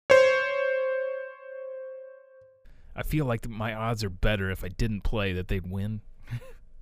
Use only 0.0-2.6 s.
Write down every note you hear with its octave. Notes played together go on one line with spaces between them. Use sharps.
C5 C#5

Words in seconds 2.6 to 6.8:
I feel like my odds are better if I didn't play that they'd win.